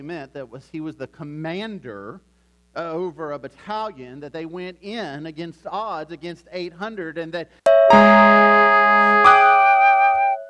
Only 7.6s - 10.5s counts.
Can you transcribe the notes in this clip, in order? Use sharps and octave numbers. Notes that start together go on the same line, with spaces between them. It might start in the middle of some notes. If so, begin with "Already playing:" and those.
C#5 E5
G#3 G#4 A#5
G5 D6 D#6 F#6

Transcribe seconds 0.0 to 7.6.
meant that was he was the commander uh, over a battalion that they went in against odds against 800 and that